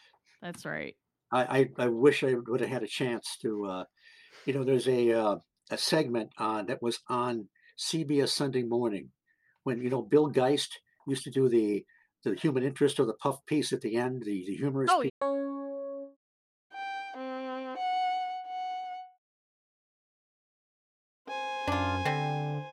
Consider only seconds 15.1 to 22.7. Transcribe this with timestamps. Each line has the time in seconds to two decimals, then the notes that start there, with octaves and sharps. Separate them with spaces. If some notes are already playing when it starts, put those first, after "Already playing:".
15.21 C#4 C#5
16.74 G5
17.17 C4
17.78 F#5
18.46 F#5
21.28 C5 G#5
21.68 F#2 D4 F4
22.05 D3 G3 C4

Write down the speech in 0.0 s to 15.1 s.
that's right. I, I, I wish I would have had a chance to. Uh, you know, there's a uh, a segment on that was on CBS Sunday Morning when you know Bill Geist used to do the the human interest or the puff piece at the end, the, the humorous Oh, piece.